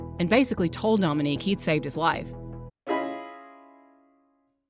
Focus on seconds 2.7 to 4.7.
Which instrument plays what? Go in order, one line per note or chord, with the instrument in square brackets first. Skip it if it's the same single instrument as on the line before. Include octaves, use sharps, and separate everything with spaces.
[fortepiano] C#4 E4 F4 G#4 D#5 B5